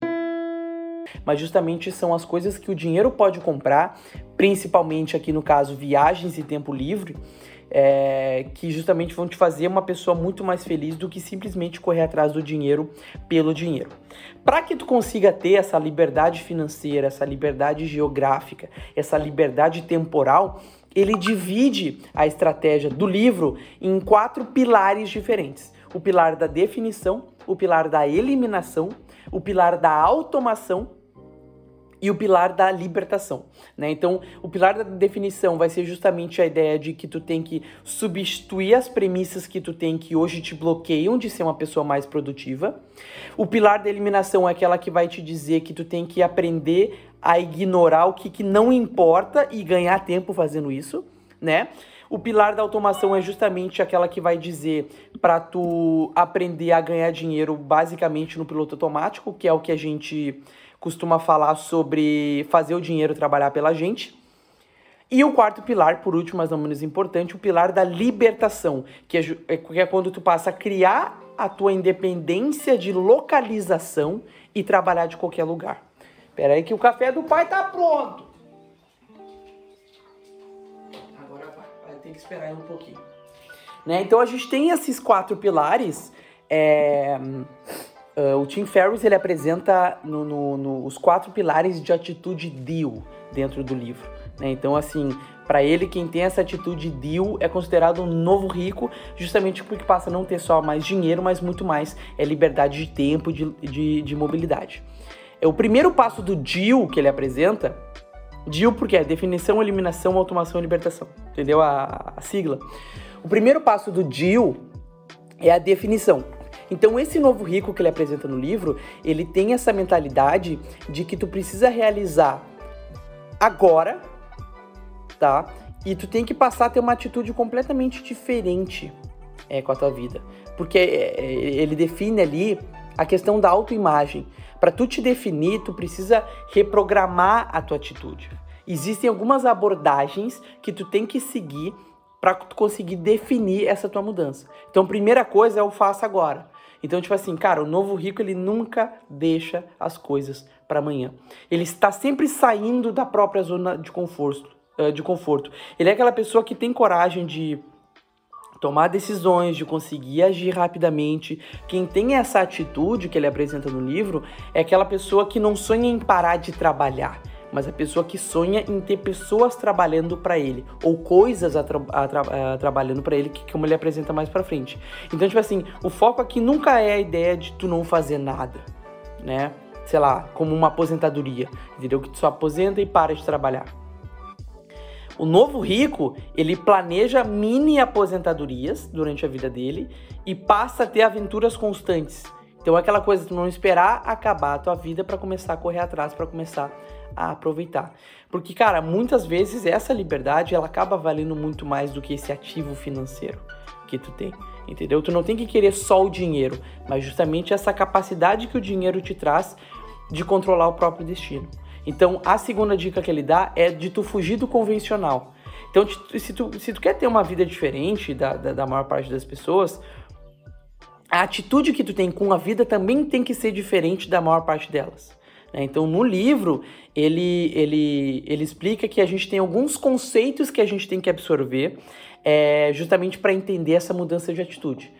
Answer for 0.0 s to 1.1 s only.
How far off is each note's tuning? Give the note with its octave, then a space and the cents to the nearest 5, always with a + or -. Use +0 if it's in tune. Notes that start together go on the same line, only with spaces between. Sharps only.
E4 +25